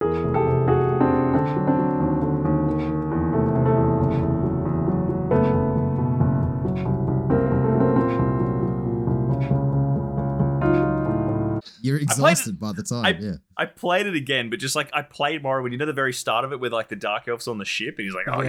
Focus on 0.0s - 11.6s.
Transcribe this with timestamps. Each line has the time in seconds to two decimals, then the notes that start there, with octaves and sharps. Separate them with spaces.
0.01 E2 G#4 A#4
0.24 F1
0.34 G4 A4
0.46 C3
0.68 F1 F#4 G#4
0.90 F1
1.00 C4 D4
1.12 C3
1.34 D3 C4 D4
1.56 F#3
1.67 C4 D4
1.79 F#3
2.00 D#2
2.22 D3
2.45 D#2
2.67 D#3
2.88 D#3
3.11 E2
3.33 C3 A3
3.55 C3
3.66 A3
3.77 E2
3.99 F#1
4.22 E2
4.43 F#3
4.65 E2
4.88 F#3
5.09 F#3
5.31 F#1 A3 B3
5.54 F#1
5.76 F#1
5.98 B2
6.20 F#1
6.42 F#1
6.65 F#3
6.86 C2
7.08 C2
7.30 C2 A#3 C4
7.46 A#3
7.52 C2
7.64 A3
7.75 F#3
7.80 A#3 C4
7.96 A#2 A#3 C4
8.19 C2
8.40 F#3
8.63 F#3
8.85 A#2
9.07 C2
9.29 C#3
9.50 C#2
9.73 C#3
9.96 C#2
10.18 C#2
10.40 C#2
10.61 F#3 D#4 F4
10.83 F#3
11.06 A2
11.28 A2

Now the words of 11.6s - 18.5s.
You're exhausted by the time. I, yeah. I played it again, but just like I played Morrowind, you know the very start of it with like the dark elves on the ship, and he's like, "Oh yeah,